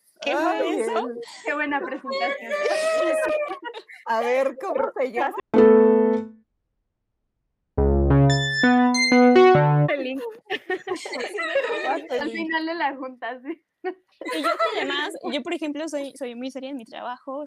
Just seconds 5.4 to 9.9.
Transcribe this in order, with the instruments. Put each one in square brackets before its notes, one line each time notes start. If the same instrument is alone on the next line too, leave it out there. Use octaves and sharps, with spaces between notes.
[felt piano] A3 B3 A4
[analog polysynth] C#2
C#3
A6
B3
C7
B3
F#4
D3